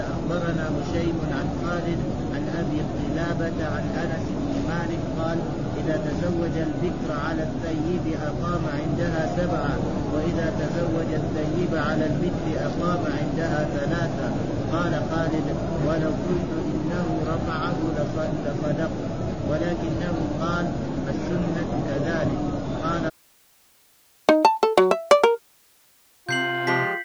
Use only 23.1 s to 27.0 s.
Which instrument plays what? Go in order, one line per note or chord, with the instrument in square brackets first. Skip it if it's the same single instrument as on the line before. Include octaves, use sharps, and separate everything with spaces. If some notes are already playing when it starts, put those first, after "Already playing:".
[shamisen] D#4
A5
A4
F#3
E5
D5
A#4
[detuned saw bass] C3 [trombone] F4 [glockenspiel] G6 C7 F#7
[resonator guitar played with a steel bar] F3 G#3 G4 [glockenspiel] B6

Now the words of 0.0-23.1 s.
أخبرنا هشيم عن خالد عن أبي قلابة عن أنس بن مالك قال إذا تزوج البكر على الثيب أقام عندها سبعة وإذا تزوج الثيب على البكر أقام عندها ثلاثة. قال خالد ولو قلت إنه رفعه لصدقت ولكنه قال السنة كذلك قال